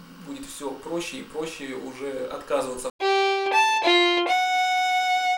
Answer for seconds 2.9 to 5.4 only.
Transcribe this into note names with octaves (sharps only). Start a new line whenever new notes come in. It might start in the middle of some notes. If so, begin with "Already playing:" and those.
G4
A5
F4
F#5